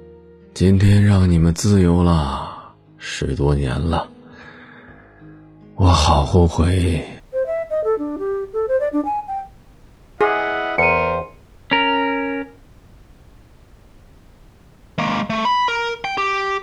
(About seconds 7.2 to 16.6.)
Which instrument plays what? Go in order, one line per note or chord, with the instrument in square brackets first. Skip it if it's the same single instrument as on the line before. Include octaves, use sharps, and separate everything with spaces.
[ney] C5
E5
D#5
A4
D4
G4
A4
C5
D5
D4
G#5
G5
[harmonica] E4 D#5 F#5 [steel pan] G#4
[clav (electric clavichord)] E2 [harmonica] A#4 C5 [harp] C#7 D#7
[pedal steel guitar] C#4 A#4
[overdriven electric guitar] G#3 A#3
A3
B5
A#4
G5
G4